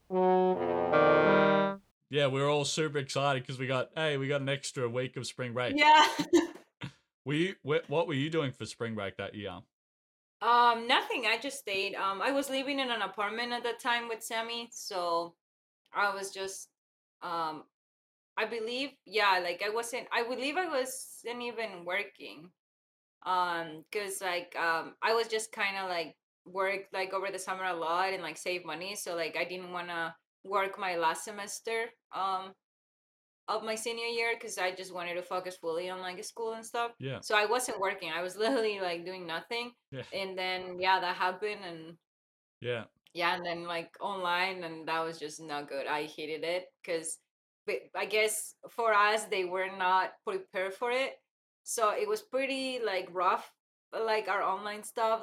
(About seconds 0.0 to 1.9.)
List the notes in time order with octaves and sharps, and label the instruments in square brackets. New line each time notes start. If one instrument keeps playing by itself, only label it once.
[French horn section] F#3
F2 B2
[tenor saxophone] D#3 [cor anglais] D5
[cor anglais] G3